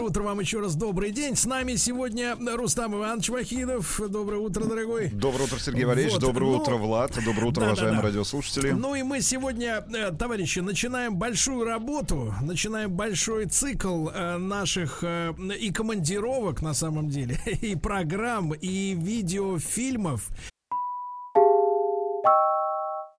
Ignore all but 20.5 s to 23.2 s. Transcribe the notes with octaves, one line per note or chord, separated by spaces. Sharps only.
B5
G4 G#4 F5 A5
D#5 G5 C#6 E6